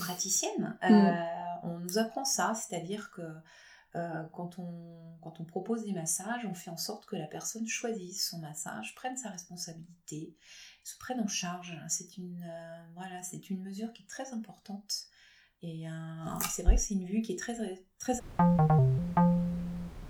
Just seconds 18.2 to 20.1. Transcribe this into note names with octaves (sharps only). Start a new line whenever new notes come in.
F3
D#3
D#3
C3
F3
F3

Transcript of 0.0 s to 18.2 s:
praticienne, euh, mhm. on nous apprend ça, c'est-à-dire que euh, quand, on, quand on propose des massages, on fait en sorte que la personne choisisse son massage, prenne sa responsabilité, se prenne en charge. C'est une, euh, voilà, c'est une mesure qui est très importante. Et c'est vrai que c'est une vue qui est très, très